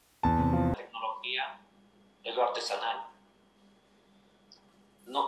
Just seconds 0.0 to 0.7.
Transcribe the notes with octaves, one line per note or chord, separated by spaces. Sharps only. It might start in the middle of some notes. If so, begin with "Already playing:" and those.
E2 A5
C3
F3